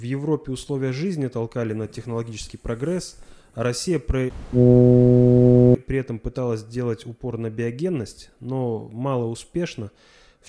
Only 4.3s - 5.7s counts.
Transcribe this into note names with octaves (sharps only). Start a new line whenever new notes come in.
B2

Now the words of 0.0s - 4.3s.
Европе условия жизни толкали на технологический прогресс, а Россия при,